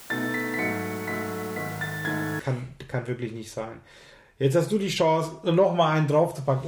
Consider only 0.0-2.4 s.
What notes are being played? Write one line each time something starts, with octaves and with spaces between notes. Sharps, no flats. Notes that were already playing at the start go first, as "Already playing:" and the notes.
B2 A3 D#4 A6
B6
B6
G#2 F#3 A3 C#7
G#2 F#3 A3 B6
G#2 D#3 A3 B6
A6
G#2 D#3 A3 G#6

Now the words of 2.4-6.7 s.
kann, kann wirklich nicht sein. Jetzt hast du die Chance, nochmal einen draufzupacken